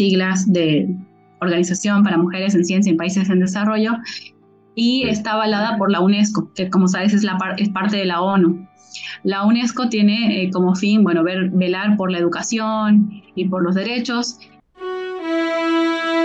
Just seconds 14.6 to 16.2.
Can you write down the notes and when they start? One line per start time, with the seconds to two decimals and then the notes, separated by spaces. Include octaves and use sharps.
14.80 F#4
15.23 E4